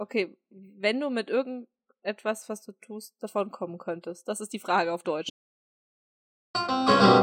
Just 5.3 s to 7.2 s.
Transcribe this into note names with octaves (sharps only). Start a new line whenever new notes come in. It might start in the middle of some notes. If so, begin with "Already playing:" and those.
F4
C4
G2 C#3 F4 C#5 C6 D#6
B2 D3 G3 A#3 C4 F5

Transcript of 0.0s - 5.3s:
Okay, wenn du mit irgendetwas, was du tust, davon kommen könntest. Das ist die Frage auf Deutsch.